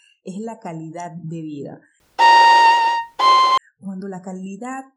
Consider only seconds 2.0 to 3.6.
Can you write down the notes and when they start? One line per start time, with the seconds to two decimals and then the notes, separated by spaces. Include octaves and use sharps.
2.20 A#5
3.21 C6